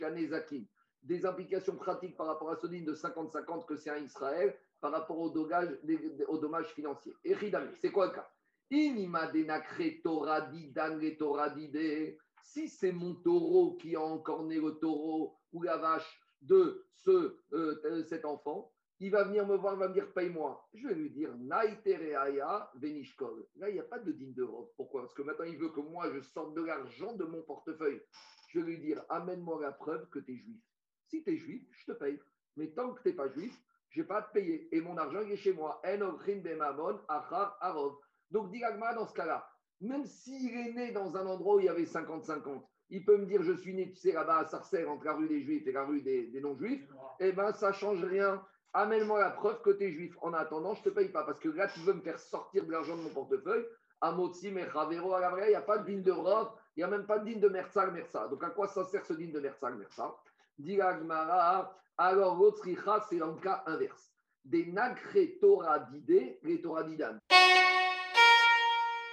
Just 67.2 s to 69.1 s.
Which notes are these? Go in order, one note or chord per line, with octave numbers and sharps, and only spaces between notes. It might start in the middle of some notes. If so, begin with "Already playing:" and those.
F#4
A#4